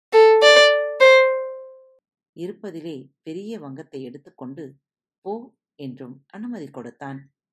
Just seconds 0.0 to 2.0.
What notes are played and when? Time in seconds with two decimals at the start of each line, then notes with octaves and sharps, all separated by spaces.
0.13 A4
0.42 D5
1.00 C5